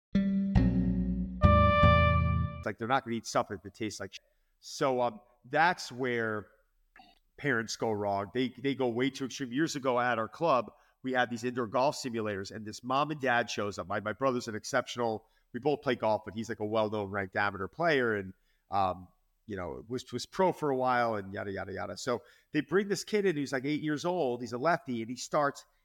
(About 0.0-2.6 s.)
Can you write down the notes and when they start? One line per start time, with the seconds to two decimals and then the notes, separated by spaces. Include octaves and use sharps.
0.15 G3
0.55 A#1 F#3 C4
1.43 D#2 G#2 F#3 D5
1.83 E2 A2 C3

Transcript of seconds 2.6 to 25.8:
Like they're not going to eat if it tastes like. Shit. So um, that's where parents go wrong. They they go way too extreme. Years ago at our club, we had these indoor golf simulators, and this mom and dad shows up. My my brother's an exceptional. We both play golf, but he's like a well known ranked amateur player, and um, you know was was pro for a while, and yada yada yada. So they bring this kid in who's like eight years old. He's a lefty, and he starts